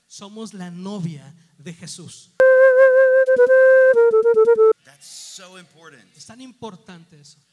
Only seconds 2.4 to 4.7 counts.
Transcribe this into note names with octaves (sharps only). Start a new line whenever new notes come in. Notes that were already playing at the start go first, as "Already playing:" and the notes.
Already playing: C5
C5
B4
C5
A#4
A4
A#4
A4
A#4
A4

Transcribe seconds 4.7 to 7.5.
That's so important. Es tan importante eso.